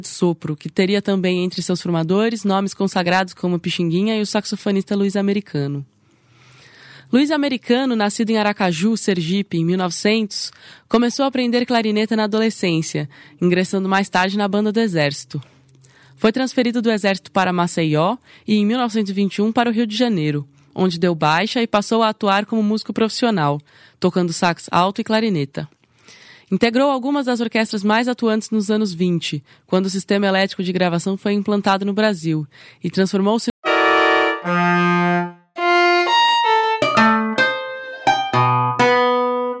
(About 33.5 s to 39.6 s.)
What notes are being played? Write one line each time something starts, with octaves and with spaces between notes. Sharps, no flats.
E4 F#4 A4 A#4 D5 D#5
F3
F4
A#5
A4
D5
A3
C5
G5
B2
B3